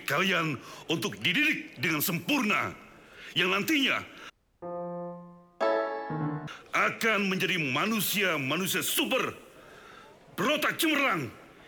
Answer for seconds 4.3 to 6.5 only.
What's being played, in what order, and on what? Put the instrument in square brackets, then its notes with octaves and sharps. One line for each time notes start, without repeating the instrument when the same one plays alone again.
[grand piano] F3
[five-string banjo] C#4 E4 A4
[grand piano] D#3
D3